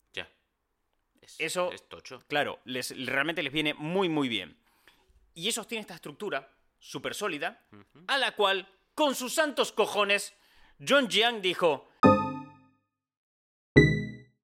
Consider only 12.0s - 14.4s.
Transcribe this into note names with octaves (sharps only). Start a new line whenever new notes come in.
G1 G#2 D3 C4 A5 D#6
C#2 B2 D#3 G#3 B6